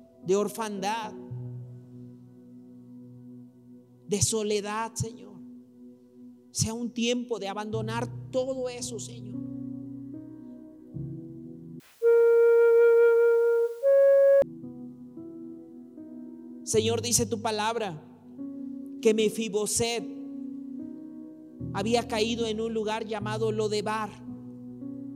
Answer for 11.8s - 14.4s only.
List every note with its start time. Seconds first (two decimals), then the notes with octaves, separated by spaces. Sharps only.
12.03 A#4
13.83 C#5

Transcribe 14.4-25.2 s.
Señor, dice tu palabra que Mefiboset había caído en un lugar llamado Lodebar.